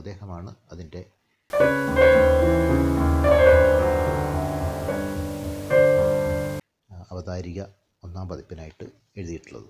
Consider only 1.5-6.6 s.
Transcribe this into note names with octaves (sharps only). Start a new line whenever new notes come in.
D5
C#3 B4 C#5
D#2
C5
B4 C#5
D#2
E3
C#3
D#2
F#2 D5
C#5
C5
B4 C#5
G1
F#3
D3
F#2
G1
G2 B4 C#5
G1
G1
D3 C5 D5
G2
G1